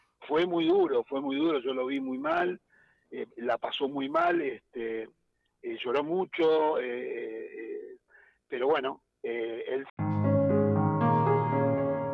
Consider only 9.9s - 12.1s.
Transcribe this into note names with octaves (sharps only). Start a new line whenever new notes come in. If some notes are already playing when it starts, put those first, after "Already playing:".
G#2 D#3
C#4
G#2 G#3
D#3
A#2 A#3
G#4
C#4
C#5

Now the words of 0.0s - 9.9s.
Fue muy duro, fue muy duro, yo lo vi muy mal, la pasó muy mal, este, lloró mucho, pero bueno, eh, él